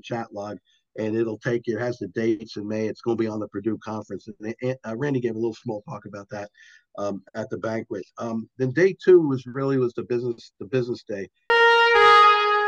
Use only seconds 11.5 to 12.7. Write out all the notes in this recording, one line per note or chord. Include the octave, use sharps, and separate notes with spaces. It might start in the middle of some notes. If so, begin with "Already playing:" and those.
Already playing: A#4
G#4
G#4